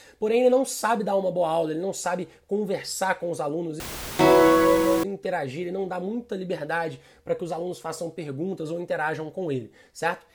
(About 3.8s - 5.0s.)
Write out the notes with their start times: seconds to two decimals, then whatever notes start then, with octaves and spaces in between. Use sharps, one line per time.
4.19 F#3 E4 B4 C#5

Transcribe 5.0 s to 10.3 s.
interagir, ele não dá muita liberdade para que os alunos façam perguntas ou interajam com ele, certo?